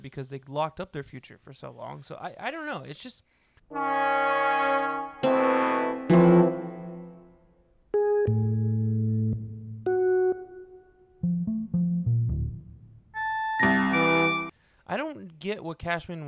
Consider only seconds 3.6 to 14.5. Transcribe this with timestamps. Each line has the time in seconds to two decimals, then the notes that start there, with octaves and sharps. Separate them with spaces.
3.73 D#3 C#4
5.23 B2 E3 A3 C4
6.10 A2 E3 F3 C4
7.94 G#4
8.27 A2
9.86 F#4
11.23 F3
11.47 A3
11.74 F3
12.06 A#2
12.29 D1
13.16 A5
13.60 C2 C3 A#6
13.93 E3 D6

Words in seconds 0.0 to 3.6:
because they locked up their future for so long. So I, I don't know. It's just